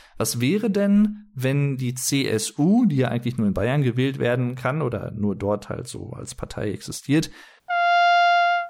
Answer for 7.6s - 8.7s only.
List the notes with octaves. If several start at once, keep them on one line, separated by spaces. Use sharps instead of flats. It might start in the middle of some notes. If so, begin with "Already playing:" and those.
F5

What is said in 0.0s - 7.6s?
was wäre denn, wenn die CSU, die ja eigentlich nur in Bayern gewählt werden kann oder nur dort halt so als Partei existiert,